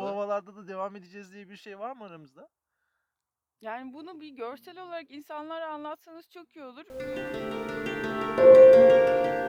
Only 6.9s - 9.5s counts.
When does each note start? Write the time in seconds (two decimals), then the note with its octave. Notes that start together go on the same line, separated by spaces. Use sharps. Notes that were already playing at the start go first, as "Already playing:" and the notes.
Already playing: C4
7.00 D4
7.16 G4
7.34 A3
7.51 A#4
7.69 D4
7.86 G4
8.04 A3
8.21 A#4
8.38 D4 C5
8.55 G4
8.73 A#3
8.90 A#4
9.07 D4
9.24 G4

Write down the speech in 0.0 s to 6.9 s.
bu havalarda da devam edeceğiz diye bir şey var mı aramızda? Yani bunu bir görsel olarak insanlara anlatsanız çok iyi olur.